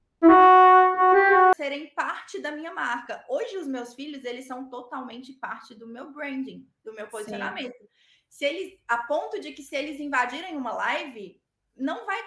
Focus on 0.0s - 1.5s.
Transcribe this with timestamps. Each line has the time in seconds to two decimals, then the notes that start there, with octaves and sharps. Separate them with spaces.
0.23 E4
0.28 F#4
0.97 F#4
1.14 G4
1.31 F#4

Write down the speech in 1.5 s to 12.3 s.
serem parte da minha marca. Hoje os meus filhos, eles são totalmente parte do meu branding, do meu posicionamento. Sim. Se eles a ponto de que se eles invadirem uma live, não vai